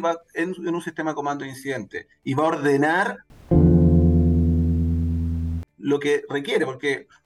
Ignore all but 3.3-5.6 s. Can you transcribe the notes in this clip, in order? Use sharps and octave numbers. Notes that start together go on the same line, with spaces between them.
E2 D3 F3